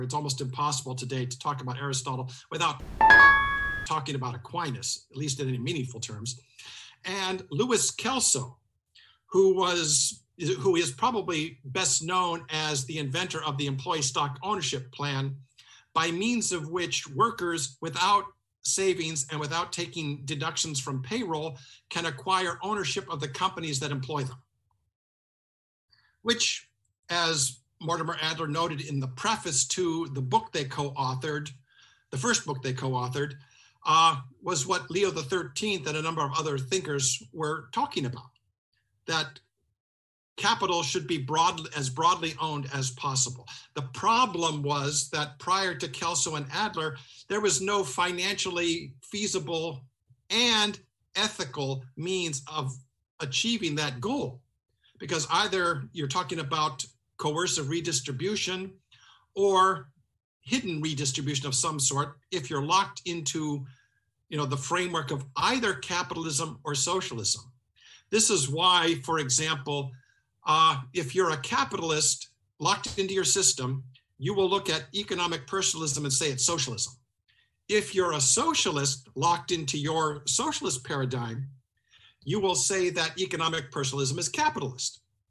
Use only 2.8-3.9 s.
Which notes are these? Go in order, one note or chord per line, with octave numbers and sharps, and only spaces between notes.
A5
G#6
C#6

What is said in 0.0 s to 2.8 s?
It's almost impossible today to talk about Aristotle without